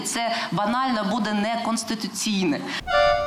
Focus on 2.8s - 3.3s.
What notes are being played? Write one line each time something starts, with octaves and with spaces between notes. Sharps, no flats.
D5 F5 F#5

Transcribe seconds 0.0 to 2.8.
це банально буде неконституційне.